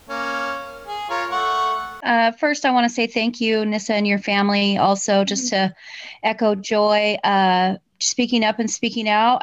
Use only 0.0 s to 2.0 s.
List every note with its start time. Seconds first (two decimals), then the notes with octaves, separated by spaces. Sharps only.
0.09 A#3 C#4
0.87 G#4
1.10 F4 A#4 C#5
1.31 A3 F#5 C#6